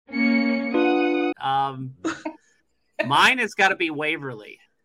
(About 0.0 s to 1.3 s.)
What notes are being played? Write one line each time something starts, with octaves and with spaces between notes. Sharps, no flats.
A#3 C#4 C#7
D4 F4 B4 F#5 D#6